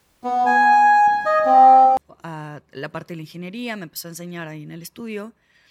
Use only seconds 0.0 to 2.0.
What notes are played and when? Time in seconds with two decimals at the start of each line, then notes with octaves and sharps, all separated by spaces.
0.24 B3
0.46 G#5
1.26 D#5
1.45 C4